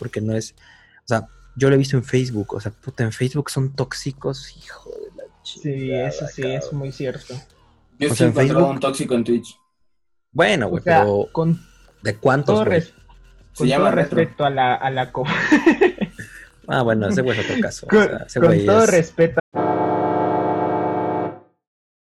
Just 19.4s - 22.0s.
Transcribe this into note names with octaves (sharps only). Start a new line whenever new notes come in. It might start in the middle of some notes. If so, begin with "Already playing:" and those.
G#2 B2 D3 F3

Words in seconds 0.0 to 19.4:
porque no es, o sea, yo lo he visto en Facebook, o sea, puta, en Facebook son tóxicos, hijo de la Sí, chingada, eso sí, cabrón. es muy cierto. Yo O sí en Facebook- un tóxico en Twitch. Bueno, O güey, sea, pero con ¿de cuántos, güey? Se con llama todo Retro. respeto a la, a la Ah, bueno, ese güey es otro caso. o con, sea, ese con güey todo es- respeto